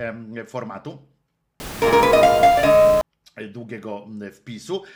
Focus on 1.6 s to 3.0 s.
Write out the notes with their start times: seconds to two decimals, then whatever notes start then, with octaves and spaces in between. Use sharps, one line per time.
1.82 A#2 G#3 A#4
1.93 A#4
2.03 B4
2.13 D#5
2.23 F5
2.43 F5
2.57 D5
2.63 D3 G#3 D#5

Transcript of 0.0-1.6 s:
formatu